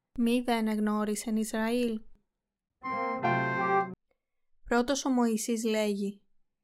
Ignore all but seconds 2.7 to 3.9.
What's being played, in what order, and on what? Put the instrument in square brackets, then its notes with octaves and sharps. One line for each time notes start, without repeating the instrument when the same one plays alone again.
[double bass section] A#3 C4 [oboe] C6
[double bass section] C3 F#3 [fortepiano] A3 F4 G5 [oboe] C5
[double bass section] F#3 [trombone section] G4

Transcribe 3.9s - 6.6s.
Πρώτος ο Μωυσής λέγει,